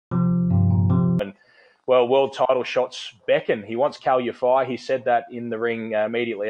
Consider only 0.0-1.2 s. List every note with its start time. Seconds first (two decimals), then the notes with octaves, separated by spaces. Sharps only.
0.11 C3 F3
0.50 G2 C3
0.70 A#2
0.89 C3 F3